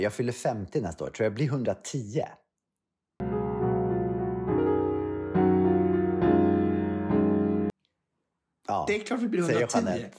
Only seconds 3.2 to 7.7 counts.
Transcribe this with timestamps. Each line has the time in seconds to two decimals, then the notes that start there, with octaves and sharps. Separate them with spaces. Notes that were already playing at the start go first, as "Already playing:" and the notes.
Already playing: C#2 B2 F#3 F5
3.32 G#4
3.60 C#2 B2 F#3 F#4
3.90 F4
4.18 F#4
4.47 F#2 D#3 F#3 G#4
4.58 A#4
4.66 G#4
5.35 F#2 D#3 F#3 F#4
5.65 F4
5.93 F4
6.22 F#2 D#3 G#3 F4
7.09 F#2 D#3 G#3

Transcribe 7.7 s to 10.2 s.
Ja, Det är klart vi blir säger 110. Jeanette.